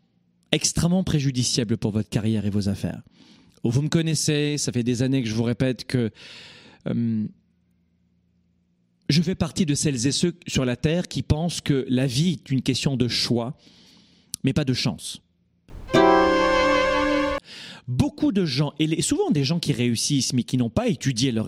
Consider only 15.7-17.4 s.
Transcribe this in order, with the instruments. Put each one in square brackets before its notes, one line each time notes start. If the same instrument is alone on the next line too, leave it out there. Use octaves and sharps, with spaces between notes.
[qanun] F#3 E4 G4 [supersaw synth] D4 C#5 [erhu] C5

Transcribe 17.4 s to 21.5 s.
Beaucoup de gens, et souvent des gens qui réussissent mais qui n'ont pas étudié leur